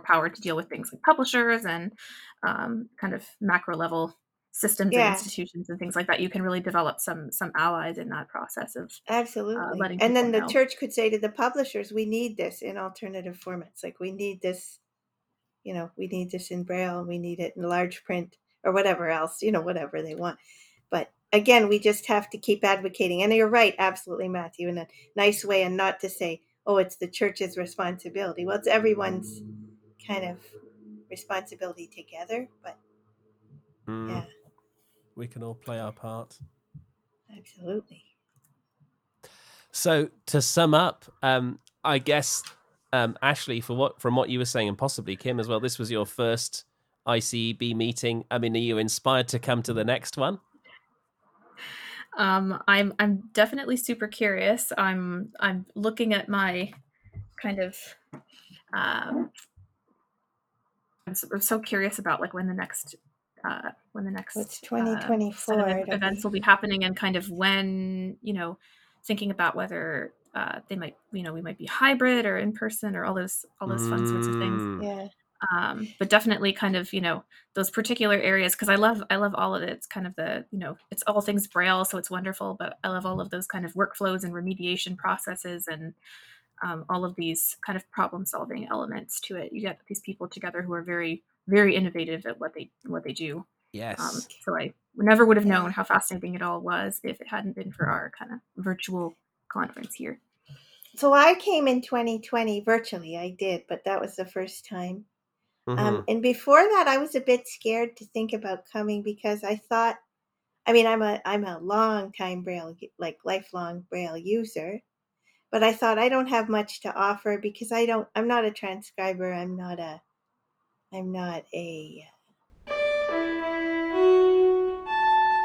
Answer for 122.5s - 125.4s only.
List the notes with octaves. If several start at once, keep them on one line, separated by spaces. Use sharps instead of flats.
D5
E4
E4
F#4
F#4
A5